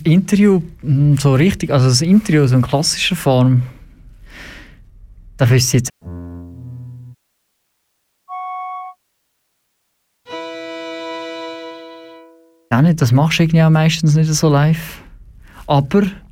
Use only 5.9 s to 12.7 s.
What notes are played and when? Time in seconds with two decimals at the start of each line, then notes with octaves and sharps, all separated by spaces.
6.03 F2
6.50 B2
8.28 F#5 C#6
10.27 E4 B4